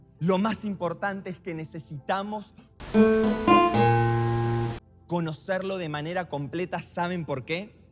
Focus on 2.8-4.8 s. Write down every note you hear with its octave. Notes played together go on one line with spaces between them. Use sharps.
A3
B3
F4
A#2